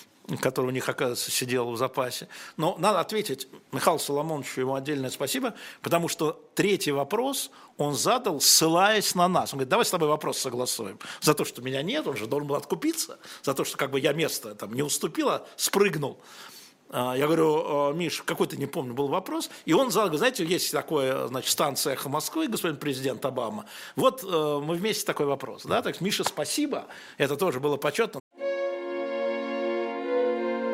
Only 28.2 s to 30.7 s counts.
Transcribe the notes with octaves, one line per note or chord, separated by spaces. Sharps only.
A#3 C#4 F4 C#5
C#5
B4
C5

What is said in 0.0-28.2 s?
который у них, оказывается, сидел в запасе. Но надо ответить Михаилу Соломоновичу ему отдельное спасибо, потому что третий вопрос он задал, ссылаясь на нас. Он говорит, давай с тобой вопрос согласуем. За то, что меня нет, он же должен был откупиться, за то, что как бы я место там не уступила, спрыгнул. А, я говорю, «А, Миш, какой-то, не помню, был вопрос. И он задал, знаете, есть такое, значит, станция «Эхо Москвы», господин президент Обама. Вот э, мы вместе такой вопрос. Да? Так, Миша, спасибо. Это тоже было почетно.